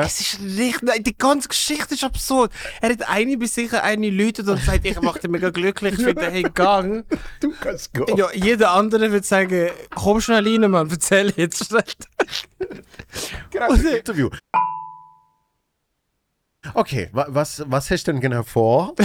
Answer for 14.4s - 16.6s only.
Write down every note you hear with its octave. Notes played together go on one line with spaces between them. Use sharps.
A5 B5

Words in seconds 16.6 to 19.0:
Okay, wa was, was hast du denn genau vor?